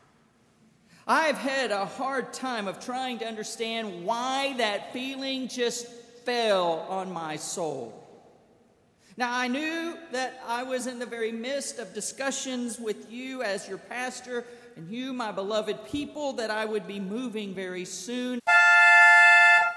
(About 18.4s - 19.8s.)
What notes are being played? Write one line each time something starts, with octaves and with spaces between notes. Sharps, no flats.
F5 A5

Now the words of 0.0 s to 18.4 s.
I've had a hard time of trying to understand why that feeling just fell on my soul. Now, I knew that I was in the very midst of discussions with you as your pastor and you, my beloved people, that I would be moving very soon.